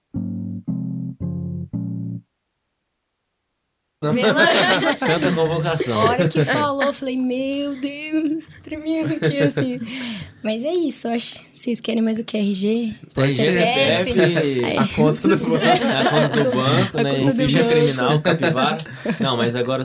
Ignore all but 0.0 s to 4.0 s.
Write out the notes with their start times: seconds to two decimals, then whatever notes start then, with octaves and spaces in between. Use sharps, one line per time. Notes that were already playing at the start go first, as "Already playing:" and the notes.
0.14 G#2 F#3 A#3 C#4
0.68 C3 F3 G#3 C4
1.20 F#2 C#3 F3
1.73 A#2 F3 G#3 C#4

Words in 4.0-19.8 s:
não. Pela... Santa A convocação. hora que falou, eu falei, meu Deus, tremendo aqui, assim. Mas é isso, eu acho. Vocês querem mais o QRG? RG, CPF. CPF, A conta do banco. a conta do banco, A né? conta do Ficha banco. criminal, capivara. Não, mas agora